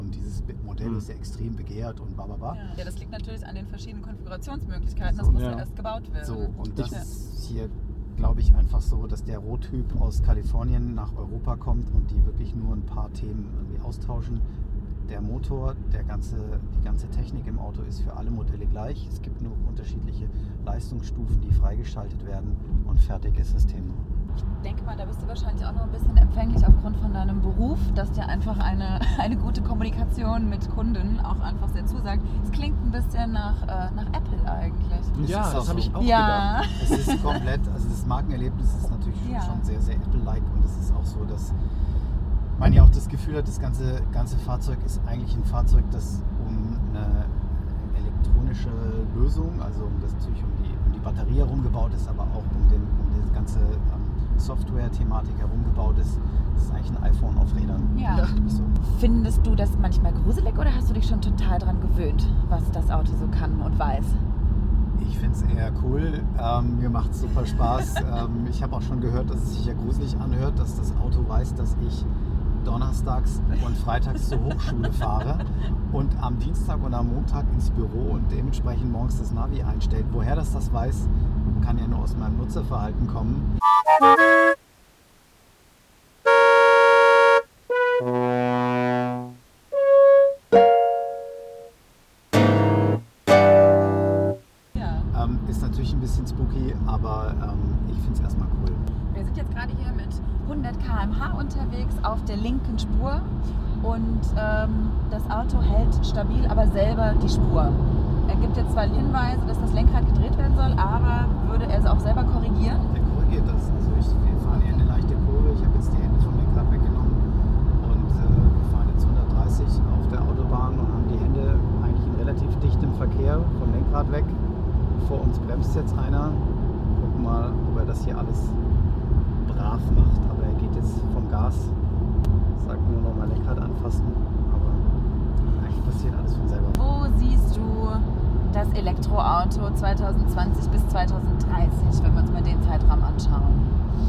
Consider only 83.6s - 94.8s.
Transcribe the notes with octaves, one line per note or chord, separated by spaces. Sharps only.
A5 B5 D6
D#5 G5 A5 A#5
C#4 A#4 G#5 D6
E4 C#5 C#6 G#6
A#4 C#5
B4
B2
C#5
A#4 C#5 F5
G#2 C#3 E3 A#3 D#4
G2 E3 G3 D5 F#5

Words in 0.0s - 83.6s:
Und dieses Modell Hm. ist ja extrem begehrt und bla bla bla. Ja, das liegt natürlich an den verschiedenen Konfigurationsmöglichkeiten. Das So, muss ja ja. erst gebaut werden. So, und das Ja. ist hier glaube ich, einfach so, dass der Rohtyp aus Kalifornien nach Europa kommt und die wirklich nur ein paar Themen irgendwie austauschen. Der Motor, der ganze, die ganze Technik im Auto ist für alle Modelle gleich. Es gibt nur unterschiedliche Leistungsstufen, die freigeschaltet werden und fertig ist das Thema. Ich denke mal, da bist du wahrscheinlich auch noch ein bisschen empfänglich aufgrund von deinem Beruf, dass dir einfach eine, eine gute Kommunikation mit Kunden auch einfach sehr zusagt. Es klingt ein bisschen nach, äh, nach Apple eigentlich. Es Ja, ist auch das habe so. ich auch Ja. gedacht. Es ist komplett, also das Markenerlebnis ist natürlich Ja. schon sehr, sehr Apple-like und es ist auch so, dass man ja auch das Gefühl hat, das ganze, ganze Fahrzeug ist eigentlich ein Fahrzeug, das um eine elektronische Lösung, also um das natürlich um die, um die Batterie herum gebaut ist, aber auch um, den, um die ganze ähm, Software-Thematik herum gebaut ist. Das ist eigentlich ein iPhone auf Rädern. Ja. So. Findest du das manchmal gruselig oder hast du dich schon total dran gewöhnt, was das Auto so kann und weiß? Ich finde es eher cool. Ähm, mir macht es super Spaß. ähm, ich habe auch schon gehört, dass es sich ja gruselig anhört, dass das Auto weiß, dass ich donnerstags und freitags zur Hochschule fahre und am Dienstag und am Montag ins Büro und dementsprechend morgens das Navi einstellt. Woher das das weiß, kann ja nur aus meinem Nutzerverhalten kommen.